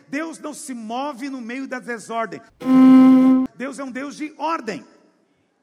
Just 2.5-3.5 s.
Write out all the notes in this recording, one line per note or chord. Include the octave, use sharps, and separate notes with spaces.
C4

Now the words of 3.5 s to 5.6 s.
Deus é um Deus de ordem.